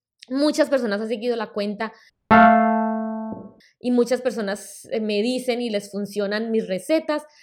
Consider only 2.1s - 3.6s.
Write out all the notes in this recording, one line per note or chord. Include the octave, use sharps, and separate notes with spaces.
A3 A4 F5